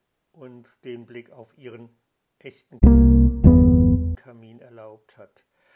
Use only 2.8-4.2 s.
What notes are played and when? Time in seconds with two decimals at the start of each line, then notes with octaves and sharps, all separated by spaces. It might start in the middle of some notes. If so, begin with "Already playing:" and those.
2.83 C2 A#3
3.44 G1 E2 B3